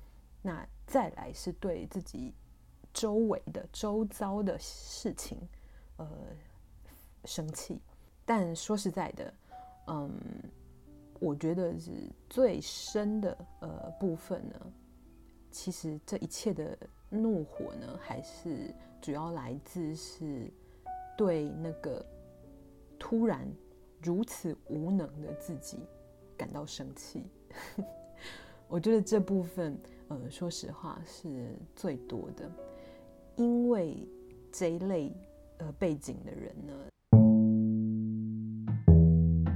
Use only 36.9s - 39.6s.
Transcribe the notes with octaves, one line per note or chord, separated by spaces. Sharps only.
A2
E2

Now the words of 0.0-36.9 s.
那再来是对自己。周围的、周遭的事情，呃，生气。但说实在的，嗯，我觉得是最深的呃部分呢。其实这一切的怒火呢，还是主要来自是对那个突然如此无能的自己感到生气。我觉得这部分，呃，说实话是最多的。因为这一类呃背景的人呢，